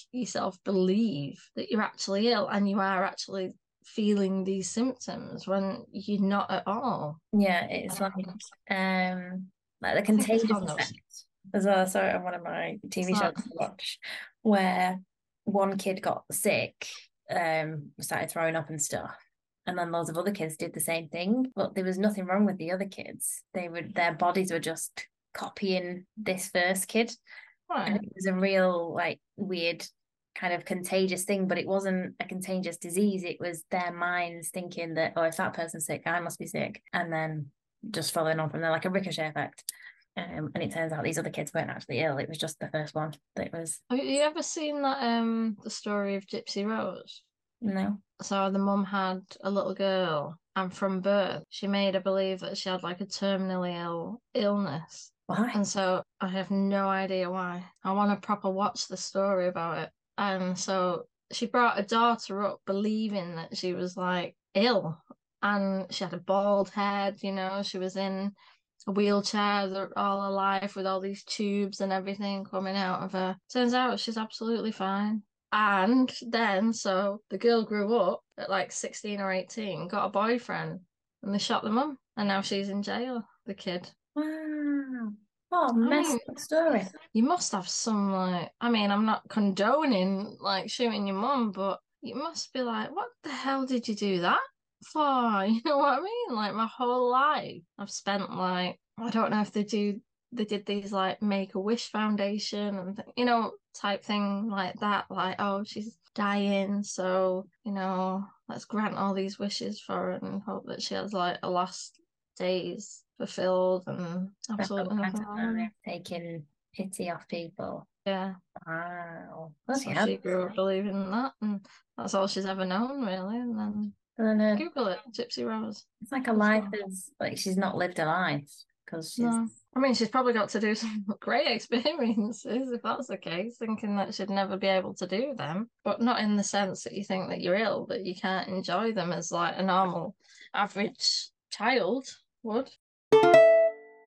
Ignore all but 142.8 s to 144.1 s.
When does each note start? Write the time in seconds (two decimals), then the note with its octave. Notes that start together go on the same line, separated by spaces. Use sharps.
143.12 A4
143.23 F4
143.34 E5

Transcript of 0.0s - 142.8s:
yourself believe that you're actually ill and you are actually feeling these symptoms when you're not at all. Yeah, it's like um like the contagious effect as well. Sorry, on one of my TV It's shows to watch where one kid got sick, um, started throwing up and stuff. And then loads of other kids did the same thing, but there was nothing wrong with the other kids. They would their bodies were just copying this first kid. And it was a real like weird kind of contagious thing, but it wasn't a contagious disease. It was their minds thinking that, oh, if that person's sick, I must be sick. And then just following on from there, like a ricochet effect. Um, and it turns out these other kids weren't actually ill. It was just the first one that was Have you ever seen that um the story of Gypsy Rose? no. So the mum had a little girl, and from birth, she made her believe that she had like a terminally ill illness. Why? And so I have no idea why. I want to proper watch the story about it. And so she brought her daughter up believing that she was like ill and she had a bald head, you know, she was in a wheelchair all her life with all these tubes and everything coming out of her. Turns out she's absolutely fine. And then, so the girl grew up at like 16 or 18, got a boyfriend, and they shot the mum. And now she's in jail, the kid. Wow. Oh, mean, messed up story. You must have some like I mean, I'm not condoning like shooting your mum, but you must be like, what the hell did you do that for? You know what I mean? Like my whole life I've spent like I don't know if they do they did these like make a wish foundation and th- you know type thing like that like oh she's dying so you know let's grant all these wishes for her and hope that she has like a last days fulfilled and absolutely nothing wrong with it. Taking pity off people. yeah Wow. So she grew up believing that, and that's all she's ever known, really. And then And then, Google it, Gypsy Rose. it's like a life that's like she's not lived a life because she's No, I mean she's probably got to do some great experiences if that's the case, thinking that she'd never be able to do them, but not in the sense that you think that you're ill, that you can't enjoy them as like a normal, average child would.